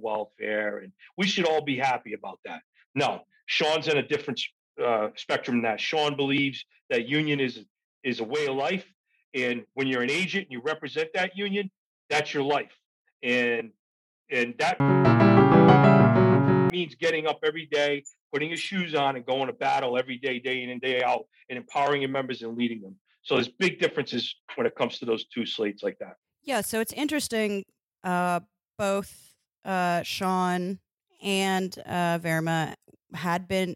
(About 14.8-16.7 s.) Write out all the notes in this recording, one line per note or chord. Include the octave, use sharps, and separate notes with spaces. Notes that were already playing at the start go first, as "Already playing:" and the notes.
Already playing: C#3
F#3
A#2 E4
G3 E4
C#3 G4
E3 G3
C#3 F#5
G3 E5
A#2
F#3
C#3
F#3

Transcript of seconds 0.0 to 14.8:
welfare. And we should all be happy about that. No, Sean's in a different uh, spectrum that. Sean believes that union is is a way of life. And when you're an agent and you represent that union, that's your life. And and that